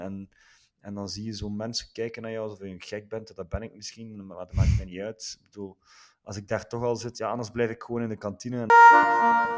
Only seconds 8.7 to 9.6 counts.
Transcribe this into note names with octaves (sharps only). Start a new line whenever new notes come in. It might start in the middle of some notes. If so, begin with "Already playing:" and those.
Already playing: A#4
D4 F4
A#3